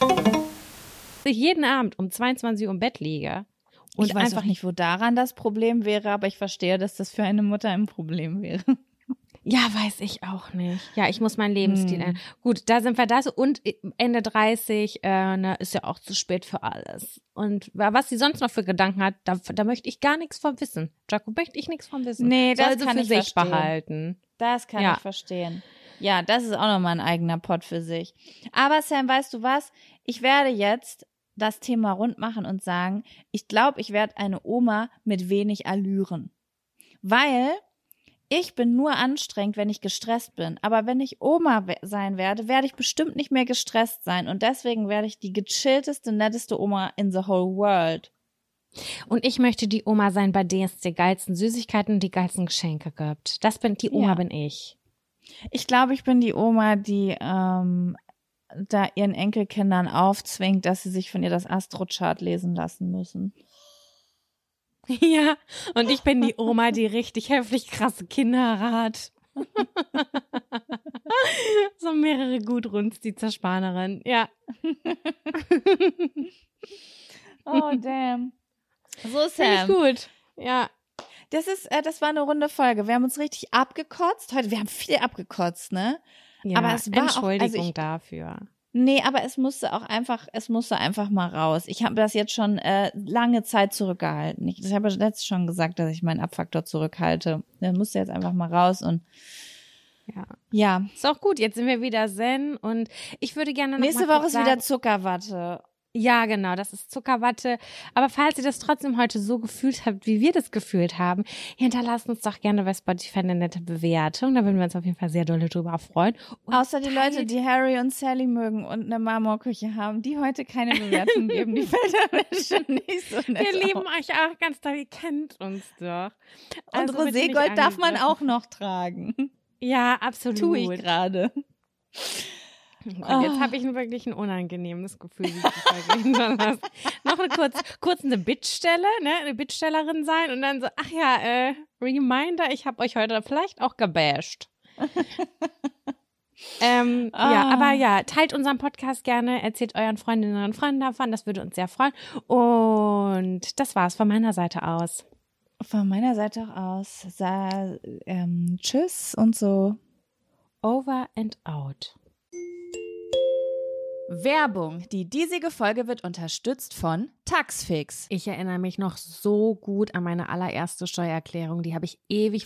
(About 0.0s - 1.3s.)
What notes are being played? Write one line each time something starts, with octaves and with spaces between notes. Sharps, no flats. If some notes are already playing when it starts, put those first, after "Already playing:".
C4
F#4
D#3
A3
D#4